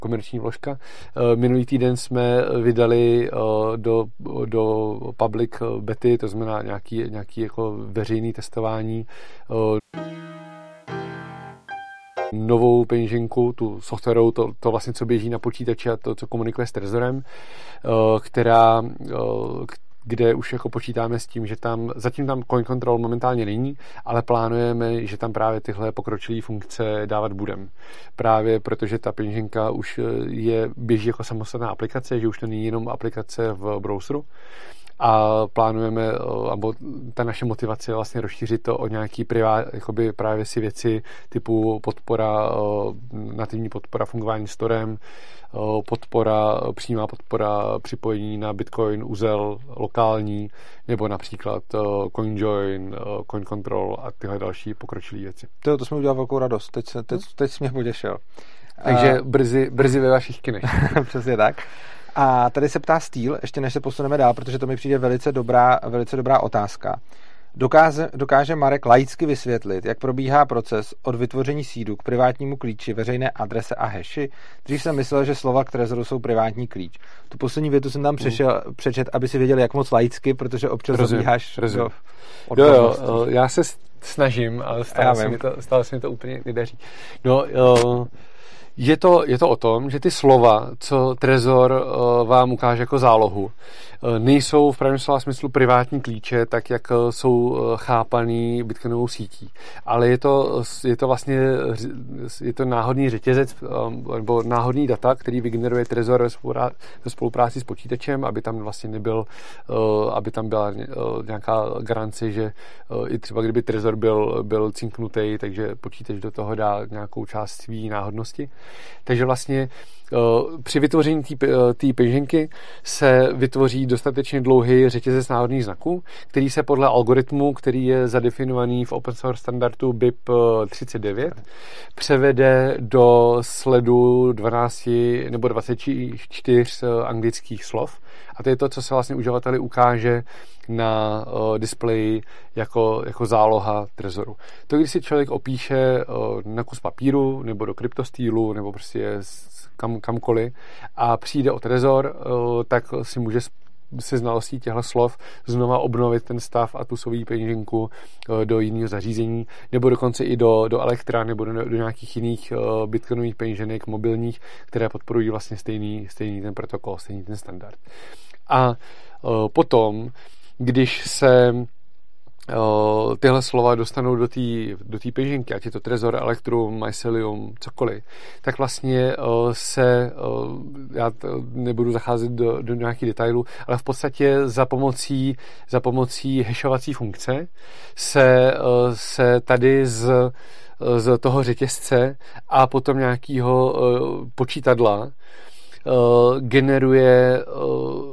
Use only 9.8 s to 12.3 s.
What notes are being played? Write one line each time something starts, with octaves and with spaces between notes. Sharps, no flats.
E3 D#4
F1 E3 G4
G5 G6
F#4 A#4 C5 D#5 F5 G5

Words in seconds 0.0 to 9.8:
komerční vložka, uh, minulý týden jsme vydali uh, do, do public bety, to znamená nějaký, nějaký jako veřejný testování, uh,